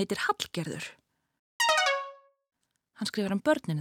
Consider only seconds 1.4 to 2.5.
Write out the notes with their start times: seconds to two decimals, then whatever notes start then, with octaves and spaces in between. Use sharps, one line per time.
1.60 A#5
1.69 D#5
1.77 F#5
1.86 C#5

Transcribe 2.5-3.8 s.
Hann skrifar um börninu